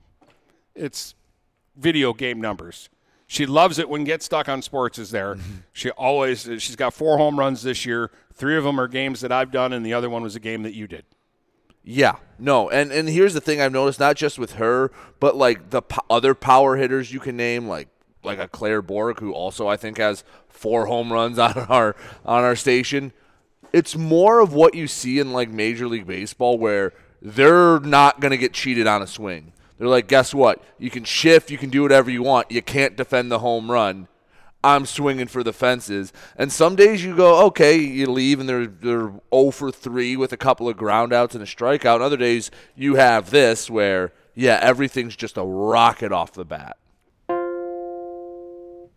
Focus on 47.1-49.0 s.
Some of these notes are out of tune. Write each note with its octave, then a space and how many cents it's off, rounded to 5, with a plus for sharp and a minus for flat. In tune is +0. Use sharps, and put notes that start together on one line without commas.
F4 +0 C5 +0 F5 +0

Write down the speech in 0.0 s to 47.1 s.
it's video game numbers. She loves it when Get Stuck on Sports is there. Mm-hmm. she always she's got four home runs this year. Three of them are games that I've done, and the other one was a game that you did. Yeah, no, and and here's the thing I've noticed not just with her, but like the po- other power hitters you can name, like like a Claire Borg, who also I think has four home runs on our on our station. It's more of what you see in like Major League Baseball, where they're not gonna get cheated on a swing. They're like, guess what? You can shift, you can do whatever you want. You can't defend the home run. I'm swinging for the fences. And some days you go, okay, you leave and they're they're 0 for 3 with a couple of groundouts and a strikeout. And other days you have this where, yeah, everything's just a rocket off the bat.